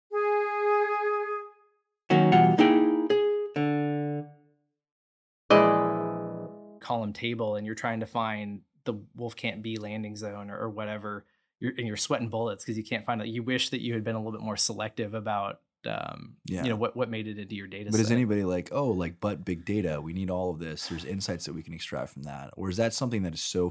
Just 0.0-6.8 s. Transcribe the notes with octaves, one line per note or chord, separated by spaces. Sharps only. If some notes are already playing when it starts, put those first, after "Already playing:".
G#4
D#3 F#3 A#3 C#4 F#4
B2 E3 G3 F4 F#5
A#3 D#4 E4 G#4 G5
G#4
D3
A#1 E3 G#3 E4 D5 D#5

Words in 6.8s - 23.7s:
column table and you're trying to find the Wolfcamp B landing zone or, or whatever, you're and you're sweating bullets because you can't find it. You wish that you had been a little bit more selective about um, Yeah. you know what what made it into your data. But is anybody like, oh, like, but big data, we need all of this. There's insights that we can extract from that, or is that something that is so